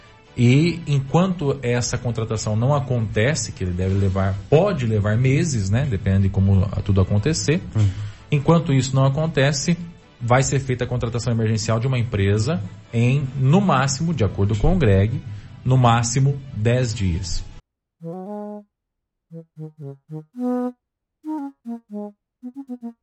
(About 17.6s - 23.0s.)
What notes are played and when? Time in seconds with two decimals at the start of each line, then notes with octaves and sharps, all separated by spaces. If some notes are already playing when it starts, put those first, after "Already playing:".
18.01 E3
18.13 F#3
18.26 G#3
19.31 E3
19.57 D#3
19.78 D#3
19.82 C#3
20.09 D#3
20.35 B3
21.25 D#4
21.38 C#4
21.65 A#3
21.91 G#3
22.43 B3
22.55 C#4
22.69 B3
22.82 A#3